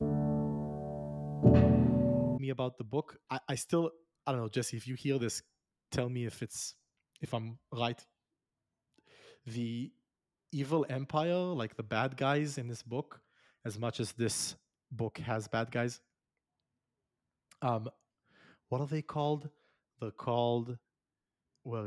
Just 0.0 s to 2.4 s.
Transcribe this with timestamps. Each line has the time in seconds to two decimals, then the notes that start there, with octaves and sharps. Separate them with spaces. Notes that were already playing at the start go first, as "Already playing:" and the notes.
Already playing: D2 D3 A3 D4
1.43 E2 B2 F#3 A3 D4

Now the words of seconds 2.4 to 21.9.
me about the book. I, I still I don't know, Jesse, if you hear this, tell me if it's if I'm right. The evil empire, like the bad guys in this book, as much as this book has bad guys. Um, what are they called? They're called. Where